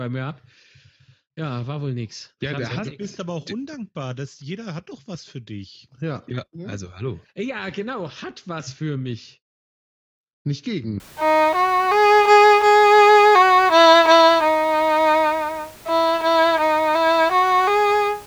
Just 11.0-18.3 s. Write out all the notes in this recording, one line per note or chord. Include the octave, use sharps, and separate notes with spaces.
D#4
F#4
G#4
G#4
G#4
F#4
E4
E4
D#4
E4
E4
D#4
E4
F#4
G#4